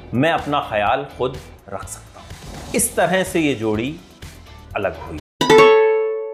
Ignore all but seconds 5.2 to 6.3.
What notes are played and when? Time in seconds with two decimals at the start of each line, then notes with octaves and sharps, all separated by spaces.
5.41 B5
5.50 A4
5.58 C#5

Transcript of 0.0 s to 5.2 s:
मैं अपना ख्याल खुद रख सकता हूँ। इस तरह से ये जोड़ी अलग हुई।